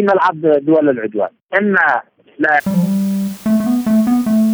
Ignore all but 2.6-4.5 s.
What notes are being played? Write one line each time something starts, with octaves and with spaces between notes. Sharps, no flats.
G3
F3
G3
A3
A3
B3
A3
B3
A3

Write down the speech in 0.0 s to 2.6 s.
ملعب دول العدوان. إما